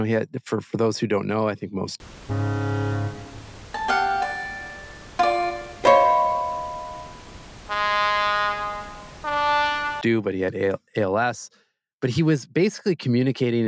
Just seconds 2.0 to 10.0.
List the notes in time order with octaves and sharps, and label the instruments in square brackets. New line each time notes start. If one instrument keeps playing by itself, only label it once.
[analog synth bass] G#2 [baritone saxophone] C#3
[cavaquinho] A5
G4 F5 F#5
D5
F4 D5
[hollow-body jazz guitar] C5 C#5 [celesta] D#5 F5 B5
[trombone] G#3
D4